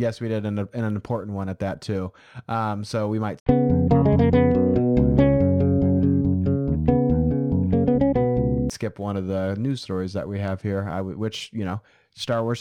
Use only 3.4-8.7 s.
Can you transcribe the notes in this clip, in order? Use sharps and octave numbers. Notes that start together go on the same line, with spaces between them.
C#3 B3
F2
C#3 A#3
G#3
F2
A#3
C#3 B3
F#2
B2
C#2
C#3 C#4
F#2
C#3
F#2
C#3
F#2
C#3
D#2
C#3 B3
D#2
C#3
F#2
C#3 A#3
B3
C#2
C#4
B2 B3
C#2